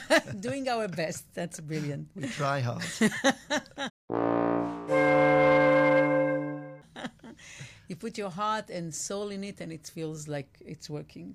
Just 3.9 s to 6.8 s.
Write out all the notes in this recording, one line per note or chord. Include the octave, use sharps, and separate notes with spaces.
A#1
D3 C5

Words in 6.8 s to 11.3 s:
You put your heart and soul in it, and it feels like it's working.